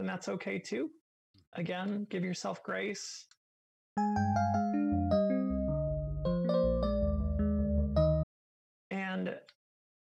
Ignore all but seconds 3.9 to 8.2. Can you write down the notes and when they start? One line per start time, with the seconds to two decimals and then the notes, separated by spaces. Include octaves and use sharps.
3.97 G#3 G#5
4.16 G2 G5
4.35 G2 F5
4.54 G#3 F5
4.74 D4
4.92 F2
5.11 G3 D#5
5.30 C4
5.50 C2
5.68 D3
5.87 G1
6.07 G1
6.25 F3 C5
6.44 A#3 D5
6.54 C5
6.64 A#1
6.83 G#3 D5
7.02 D#2
7.20 D#2
7.39 G#3
7.59 D2
7.78 D2
7.96 D#3 D#5